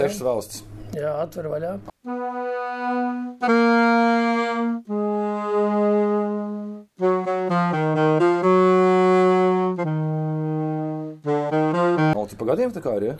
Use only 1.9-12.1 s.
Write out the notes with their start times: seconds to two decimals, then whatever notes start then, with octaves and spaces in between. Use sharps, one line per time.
2.06 B3
3.42 B3
3.48 A#3
4.89 G#3
7.02 F#3
7.25 F#3
7.49 F3
7.73 D#3
7.96 D#3
8.19 F3
8.43 F#3
9.78 F3
9.85 D#3
11.26 D3
11.51 D#3
11.73 F3
11.98 D#3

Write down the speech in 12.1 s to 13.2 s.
Tu pa gadiem tā kā ir, ja?